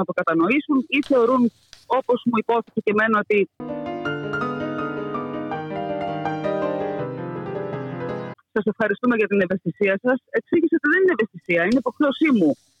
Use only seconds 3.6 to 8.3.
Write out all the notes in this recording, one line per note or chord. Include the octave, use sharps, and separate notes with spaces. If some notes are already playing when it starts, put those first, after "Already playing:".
Already playing: D#3 B3 F4
D4
F4
D3 F6
G#3
F6
B3 D#6
D#4
D3 D#6
G#3
B3 D6
D#4
D#3 G5
G3
F5
D4
F5
D#3
D#3 G5
G3 D#5
D4 C5
D#3 G#4
C3 B4
F3
G#3 G#4
G4
D4 G#4
C3 G#4
F3
B4
G#3 G#4